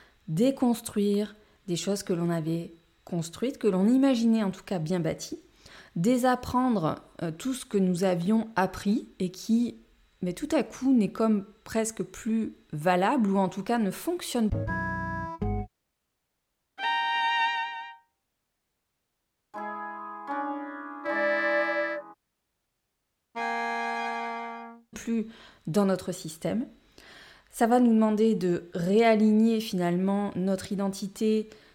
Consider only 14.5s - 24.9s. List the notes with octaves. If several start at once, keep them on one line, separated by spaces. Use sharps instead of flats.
E2 G#2 D#3 C#5
B1 F#2 E3 E4 G#6
G1 G#3 E4 F#5
G5 A#5
G#3 E4 G#4
C#4 D4
E3 G#3 E4 D5
A#3 G5 G#5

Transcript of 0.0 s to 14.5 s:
déconstruire des choses que l'on avait construites, que l'on imaginait en tout cas bien bâties, désapprendre euh, tout ce que nous avions appris et qui, mais tout à coup, n'est comme presque plus valable ou en tout cas ne fonctionne